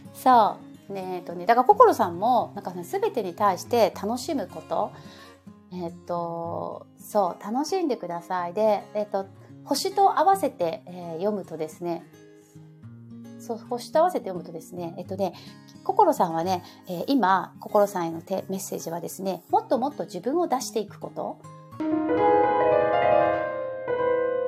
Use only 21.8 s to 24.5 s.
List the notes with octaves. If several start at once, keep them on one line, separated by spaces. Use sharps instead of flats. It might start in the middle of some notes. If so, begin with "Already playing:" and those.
Already playing: D#4
F4
B4
G#4
C5
B4
D#5
D5
C5
F5
D#5
D5
C5
B4
C5